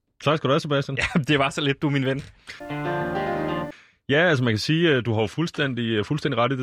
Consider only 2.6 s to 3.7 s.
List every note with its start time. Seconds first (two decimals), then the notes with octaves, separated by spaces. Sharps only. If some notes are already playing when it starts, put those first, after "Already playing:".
Already playing: D4 F4
2.70 D3
2.85 F3 D4 F4
3.01 D#2
3.15 G#3 G4
3.26 F4
3.32 D#2 D#4
3.48 F3 D4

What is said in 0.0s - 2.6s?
Tak skal du have, Sebastian. Ja, det var så lidt, du min ven.